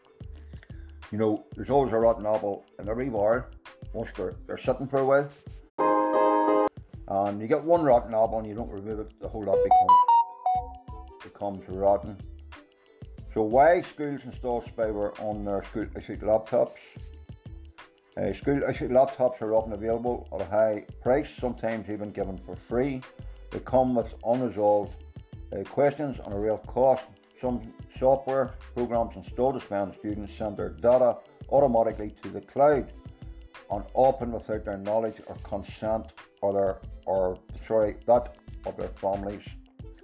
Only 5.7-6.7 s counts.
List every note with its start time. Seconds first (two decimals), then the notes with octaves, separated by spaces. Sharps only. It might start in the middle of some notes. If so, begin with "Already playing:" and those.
5.78 D#4 G#4 C5 D#5
6.13 D#4 G#4 C5 D#5
6.48 D#4 G#4 C5 D#5